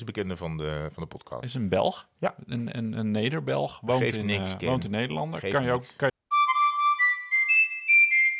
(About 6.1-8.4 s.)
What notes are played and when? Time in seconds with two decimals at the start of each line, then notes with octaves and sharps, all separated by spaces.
6.31 D6
6.48 C6
6.54 D6
6.77 D6
6.99 B6
7.32 C7
7.49 E7
7.89 D7
8.11 C7